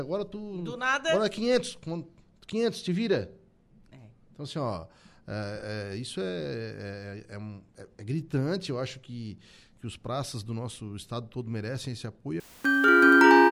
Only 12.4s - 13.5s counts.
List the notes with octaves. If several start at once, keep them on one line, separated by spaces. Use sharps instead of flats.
C#4 G6
F4 G#4 F6
C#4 G6
G6
F4 G#4 A#5
G#5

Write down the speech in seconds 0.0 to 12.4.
Agora tu. Do nada. Agora 500. 500, te vira. É. Então, assim, ó. É, é, isso é, é, é, é, gritante. Eu acho que, que os praças do nosso estado todo merecem esse apoio.